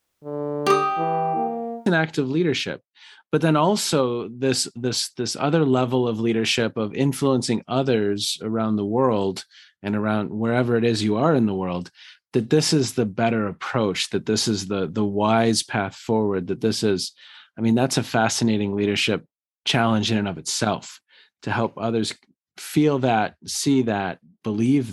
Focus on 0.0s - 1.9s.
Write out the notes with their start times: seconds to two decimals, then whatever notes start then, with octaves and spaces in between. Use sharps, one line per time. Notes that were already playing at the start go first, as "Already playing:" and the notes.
0.24 D3
0.66 G4 D#6
0.98 E3
1.36 A#3